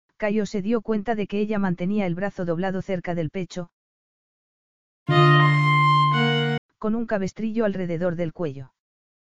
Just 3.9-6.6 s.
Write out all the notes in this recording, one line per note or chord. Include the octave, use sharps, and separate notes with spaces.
D3 F4 D#5
C6
A#3 F#5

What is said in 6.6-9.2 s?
con un cabestrillo alrededor del cuello.